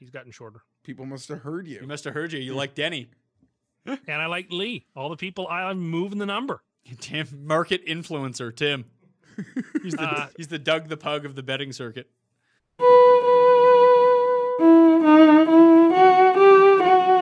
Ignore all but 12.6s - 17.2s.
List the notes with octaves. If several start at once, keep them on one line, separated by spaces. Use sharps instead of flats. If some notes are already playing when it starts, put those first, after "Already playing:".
B4
B4
E4
D#4
E4
F#4
G4
F#4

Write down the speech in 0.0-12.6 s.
He's gotten shorter. people must have heard you. He you. must have heard you. You like Denny. And I like Lee. All the people I'm moving the number. Tim, market influencer, Tim. He's the, Uh, he's the Doug the Pug of the betting circuit.